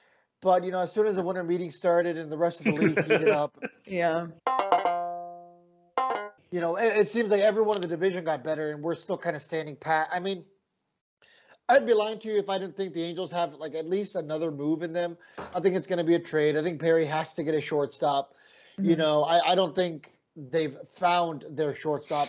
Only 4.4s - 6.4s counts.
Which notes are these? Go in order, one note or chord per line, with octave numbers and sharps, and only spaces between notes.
C4
G3
F3
G3
F3
C4
A#3
G#3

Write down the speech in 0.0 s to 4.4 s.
But you know, as soon as the winter meeting started and the rest of the league heated up, Yeah.